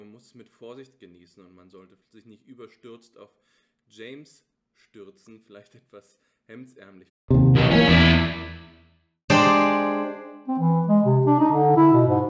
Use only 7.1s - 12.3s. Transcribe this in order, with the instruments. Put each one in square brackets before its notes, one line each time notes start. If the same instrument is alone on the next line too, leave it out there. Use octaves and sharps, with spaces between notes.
[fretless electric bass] D#2 C3
[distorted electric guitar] B1 F#3 [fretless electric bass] D#3
[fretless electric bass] E3 F3 A#3 [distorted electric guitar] C#4
[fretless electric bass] E2 [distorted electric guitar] E4 D5
[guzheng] G#3 D4 G4 G#4 C5 D5
[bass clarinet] C4
E3
G#3
C3
D4
D#4
D3
E4
B2
G#2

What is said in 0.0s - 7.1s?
man muss es mit Vorsicht genießen und man sollte sich nicht überstürzt auf James stürzen, vielleicht etwas hemdsärmlich